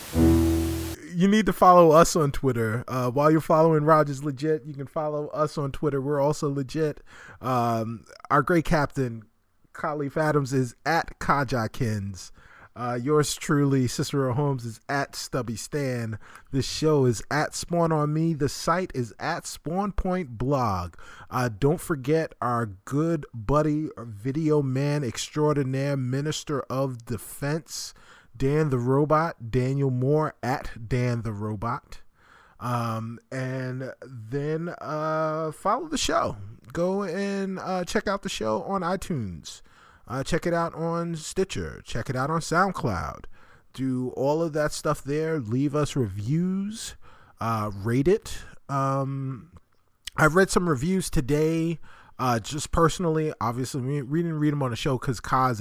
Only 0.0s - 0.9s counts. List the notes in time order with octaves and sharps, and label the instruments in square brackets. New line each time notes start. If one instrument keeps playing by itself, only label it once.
[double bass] E2 B2
B2